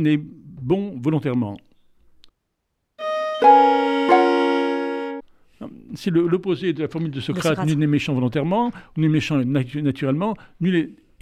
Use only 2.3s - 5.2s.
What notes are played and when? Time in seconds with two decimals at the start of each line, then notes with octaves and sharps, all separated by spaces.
3.00 D#5
3.42 C#4 A#4 B4 G#5
4.09 F4 C#5 F#5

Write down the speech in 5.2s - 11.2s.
C'est l'opposé de la formule de Socrate, nul n'est méchant volontairement, nul n'est méchant naturellement, nul